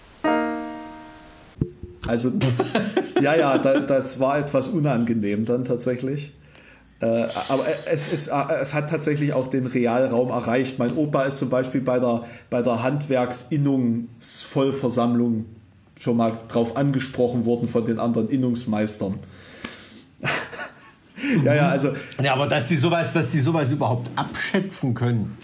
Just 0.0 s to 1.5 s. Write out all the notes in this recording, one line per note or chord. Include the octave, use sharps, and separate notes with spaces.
A#3 D#4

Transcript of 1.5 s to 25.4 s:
Also, ja, ja, da, das war etwas unangenehm dann tatsächlich. Äh, aber es, es, äh, es hat tatsächlich auch den Realraum erreicht. Mein Opa ist zum Beispiel bei der, bei der Handwerksinnungsvollversammlung schon mal drauf angesprochen worden von den anderen Innungsmeistern. ja, ja, also. Ja, aber dass die sowas, dass die sowas überhaupt abschätzen können.